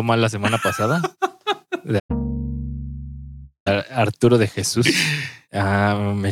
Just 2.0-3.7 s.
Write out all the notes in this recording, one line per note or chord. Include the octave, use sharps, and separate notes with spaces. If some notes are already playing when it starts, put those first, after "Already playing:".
C#2 G#3 A#3